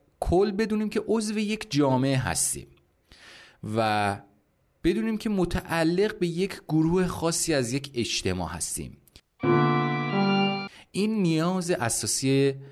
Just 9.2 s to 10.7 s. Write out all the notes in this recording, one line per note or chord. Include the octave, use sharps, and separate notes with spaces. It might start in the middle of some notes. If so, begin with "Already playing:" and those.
A#2 D3 B3 E5 D6
G3 D6 F6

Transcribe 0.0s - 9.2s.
کل بدونیم که عضو یک جامعه هستیم و بدونیم که متعلق به یک گروه خاصی از یک اجتماع هستیم.